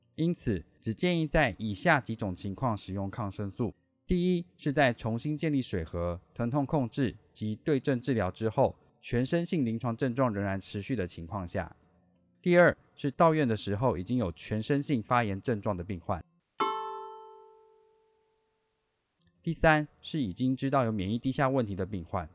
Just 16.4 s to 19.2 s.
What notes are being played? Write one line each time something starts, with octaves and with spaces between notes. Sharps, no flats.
G4 A4 C6 E6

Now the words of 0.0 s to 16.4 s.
因此，只建议在以下几种情况使用抗生素：第一，是在重新建立水合、疼痛控制及对症治疗之后，全身性临床症状仍然持续的情况下；第二，是到院的时候已经有全身性发炎症状的病患；